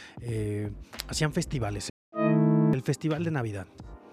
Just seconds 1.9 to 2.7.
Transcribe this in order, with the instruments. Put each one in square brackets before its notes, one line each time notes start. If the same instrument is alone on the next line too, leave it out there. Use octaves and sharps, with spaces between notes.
[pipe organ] D#3 A3 E4 D#5